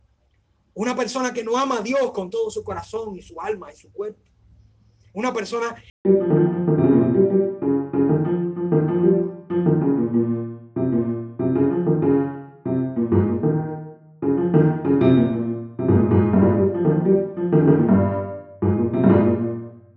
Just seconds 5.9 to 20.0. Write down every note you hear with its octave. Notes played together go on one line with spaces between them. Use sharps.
G3
F3
D#3
F3
F3
D#3
C3
C#3
A#2
C3
G3
G3
C#3
C#3
D#3
F3
F3
D#3
F3
F3
G3
F3
D#3
C#3
A#2
A#2
C3
A#2
C3
C#3
F3
D#3
C#3
C3
A#2
G#2
A#2
D#3
C#3
F3
D#3
C#3
C3
A#2
A#2
C3
G#2
A#2
G#2
G2
G#2
G3
F3
D#3
F3
G3
F3
D#3
C#3
D#3
A#2
G2
G#2
A#2
C3
G2
G#2
A#2